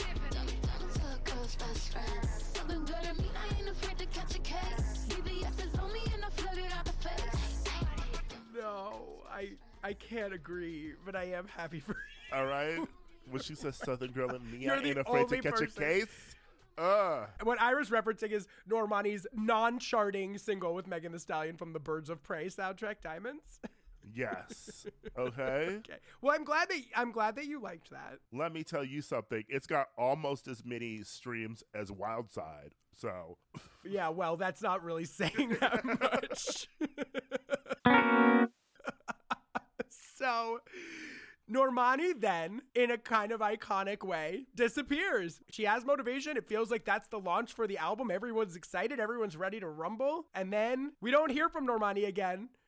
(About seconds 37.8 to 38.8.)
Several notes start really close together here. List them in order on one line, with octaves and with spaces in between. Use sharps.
B3 C#4 A#4 F#4 A#3